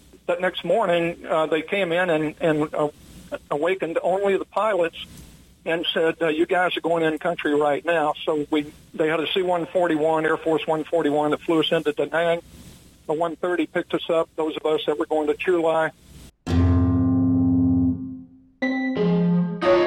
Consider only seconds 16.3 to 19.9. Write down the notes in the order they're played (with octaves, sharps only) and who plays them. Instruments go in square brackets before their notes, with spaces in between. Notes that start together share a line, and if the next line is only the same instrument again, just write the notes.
[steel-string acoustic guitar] F2 G#2 C3
[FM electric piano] C4 B6
[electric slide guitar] F3 [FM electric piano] G#3
[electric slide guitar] D#4 A5 A#5 [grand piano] F4 C#5 [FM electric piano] D#5